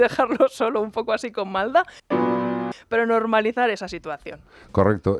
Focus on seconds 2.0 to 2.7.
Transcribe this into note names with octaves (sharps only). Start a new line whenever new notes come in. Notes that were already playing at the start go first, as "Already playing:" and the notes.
A#2 F#3 B3 D4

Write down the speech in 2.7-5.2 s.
pero normalizar esa situación. Correcto.